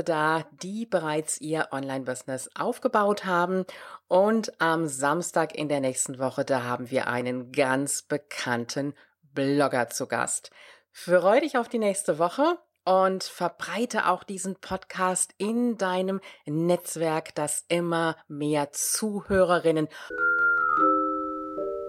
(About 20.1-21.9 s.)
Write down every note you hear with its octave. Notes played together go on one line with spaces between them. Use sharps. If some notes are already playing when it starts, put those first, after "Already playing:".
Already playing: E4 G#4 B4 F#6
F6
F6
E6
D#6
D#4 G4 C5 E6
G4 A#4 D5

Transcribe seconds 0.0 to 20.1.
da, die bereits ihr Online-Business aufgebaut haben. Und am Samstag in der nächsten Woche, da haben wir einen ganz bekannten Blogger zu Gast. Freu dich auf die nächste Woche und verbreite auch diesen Podcast in deinem Netzwerk, dass immer mehr Zuhörerinnen